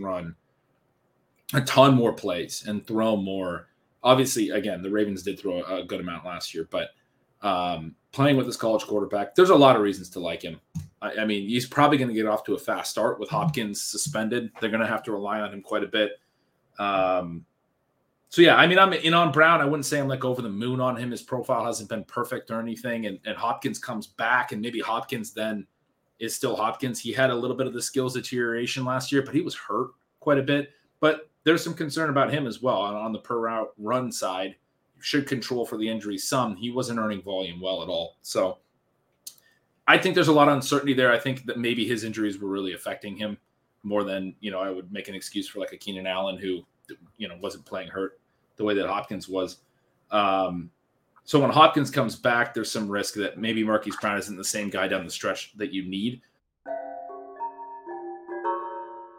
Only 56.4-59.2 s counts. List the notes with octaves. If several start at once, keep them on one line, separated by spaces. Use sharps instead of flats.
C#4 C5 E5 F5
G4
D#5 A#5
F4 D#5 G5
F4 F#4 D5
A4 C#5 A#5 C6 C#6 E6